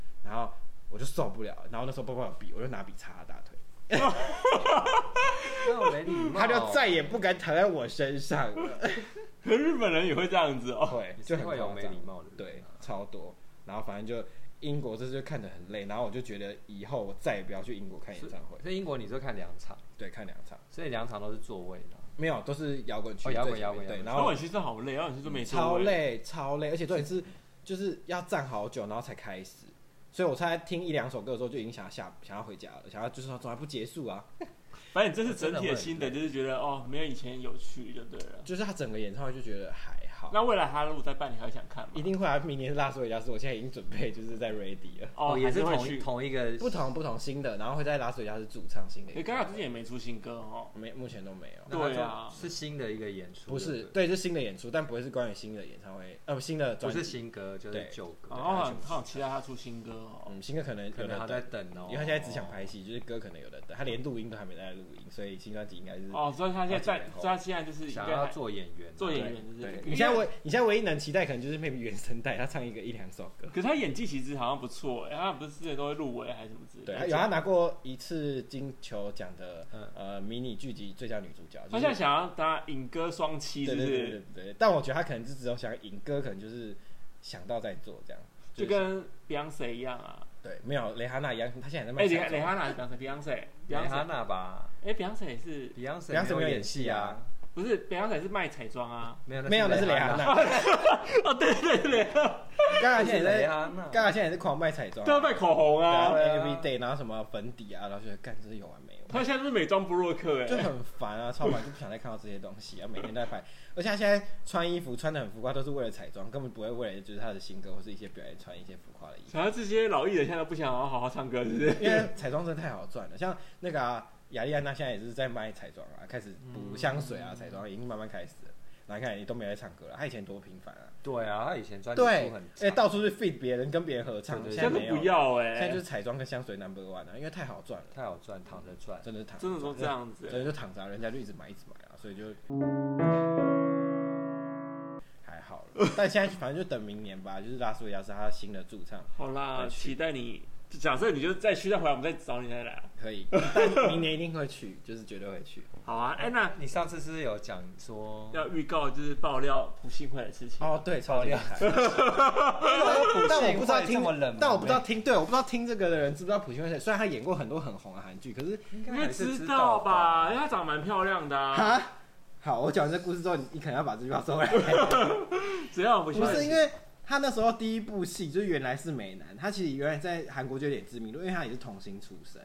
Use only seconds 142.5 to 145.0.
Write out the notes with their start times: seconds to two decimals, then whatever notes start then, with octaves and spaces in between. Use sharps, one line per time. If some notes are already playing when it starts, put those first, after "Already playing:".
Already playing: C#3
142.61 D4
142.99 E3
143.38 C#4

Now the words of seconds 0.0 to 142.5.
然后我就受不了，然后那时候包包有笔，我就拿笔擦他大腿。那没礼貌，他就再也不敢躺在我身上了。可日本人也会这样子哦，会就很会有没礼貌的，对，超多。然后反正就。英国这次就看得很累，然后我就觉得以后我再也不要去英国看演唱会。所以英国你是看两场？对，看两场，所以两场都是座位的？没有，都是摇滚区。摇滚摇滚。对，然后摇滚区真好累，摇滚区都没超累，超累，而且重点是就是要站好久，然后才开始。所以我才听一两首歌的时候就已经想要下想要回家了，想要就是说怎么还不结束啊？反正这是整体的心得，就是觉得哦，没有以前有趣就对了。就是他整个演唱会就觉得还好。那未来他如果再办，你还想看吗？一定会啊！明年是拉斯维加斯，我现在已经准备 就是在 ready 了。哦，也是同同一个不同不同新的，然后会在拉斯维加斯主唱新的。你刚好之前也没出新歌哦，没，目前都没有。对啊，是新的一个演出，不是，对，是新的演出，但不会是关于新的演唱会，呃，新的不是新歌，就是旧歌。然后很好期待他出新歌哦。嗯，新歌可能可能他在等哦，因为他现在只想拍戏，就是歌可能有的等，他连录音都还没在录音，所以新专辑应该是哦，所以他现在在，所以他现在就是想要做演员，做演员，就是。你现在唯你现在唯一能期待可能就是 maybe 原声带，他唱一个一两首歌。可是他演技其实好像不错哎，他不是之前都会入围还是什么之类的？对，有他拿过一次金球奖的呃迷你剧集最佳女主角。他现在想要当影歌双栖，是不是？对对对。但我觉得他可能是只有想影歌，可能就是想到再做这样，就跟 Beyonce 一样啊。对，没有蕾哈娜一样，他现在在卖。哎，蕾蕾哈娜是 Beyonce，Beyonce，蕾哈娜吧？哎，Beyonce 也是 Beyonce，Beyonce 没有演戏啊。不是，Beyonce 是卖彩妆啊，没有，没有，那是蕾哈娜。哦，对对对，刚才现在 刚才现在也是狂卖彩妆，都要卖口红啊对啊，Everyday，然后什么粉底啊，然后觉得干，真是有完没有。他现在是美妆部落客哎，就很烦啊，超烦，就不想再看到这些东西啊，每天都在拍。而且他现在穿衣服穿的很浮夸，都是为了彩妆，根本不会为了就是他的新歌或是一些表演穿一些浮夸的衣服。然后这些老艺人现在都不想好好唱歌，是不是？因为彩妆真的太好赚了，像那个亚丽安娜现在也是在卖彩妆啊，开始补香水啊，彩妆已经慢慢开始了。来看你都没在唱歌了，他以前多频繁啊！对啊，他以前专辑对很哎，到处去 feat 别人跟别人合唱，现在都不要哎，现在就是彩妆跟香水 number one 啊，因为太好赚了，太好赚，躺着赚，真的是躺，真的都这样子，真的就躺着，人家就一直买一直买啊，所以就